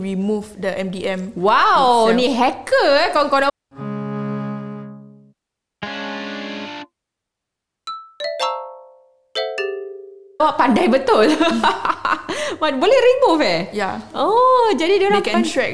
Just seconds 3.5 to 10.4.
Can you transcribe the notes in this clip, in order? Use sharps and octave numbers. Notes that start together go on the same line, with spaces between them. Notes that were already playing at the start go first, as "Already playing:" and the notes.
C#3 G#3
G#3 C#4 D4 F4
E6
D5 E5
C5 F5 A5 A#5 C#6 E6
A4 C5 E5 F#5
G4 G#4 A6